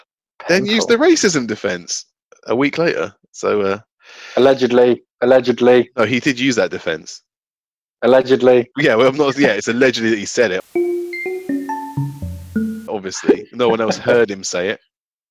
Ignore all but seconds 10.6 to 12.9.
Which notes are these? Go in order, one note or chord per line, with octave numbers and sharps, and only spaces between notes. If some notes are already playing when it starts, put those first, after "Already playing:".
F4
C7
F#4
C#4
A5
C#3
F2
A3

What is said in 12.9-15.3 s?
Obviously, no one else heard him say it.